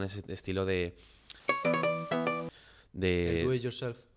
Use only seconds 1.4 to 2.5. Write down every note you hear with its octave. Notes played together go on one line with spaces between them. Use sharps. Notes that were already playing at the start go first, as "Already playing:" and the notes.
C#5
E3 B3 D5
C#5
D5
E3 B3 E5
D5